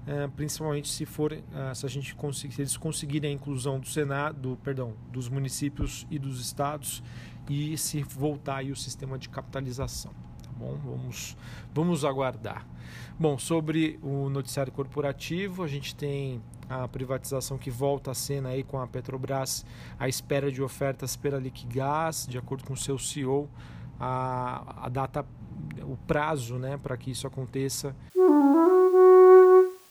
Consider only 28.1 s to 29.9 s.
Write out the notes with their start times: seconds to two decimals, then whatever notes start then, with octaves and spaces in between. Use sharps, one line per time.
28.16 F#4
28.28 D4
28.41 C#4
28.54 E4
28.66 F#4
28.91 F#4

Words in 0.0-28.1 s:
principalmente se for é, se a gente conseguir, se eles conseguirem a inclusão do Senado, do, perdão, dos municípios e dos estados e se voltar aí o sistema de capitalização. Tá bom? Vamos, vamos aguardar. Bom, sobre o noticiário corporativo, a gente tem a privatização que volta à cena aí com a Petrobras à espera de ofertas pela Liquigás, de acordo com o seu CEO, a, a data o prazo né, para que isso aconteça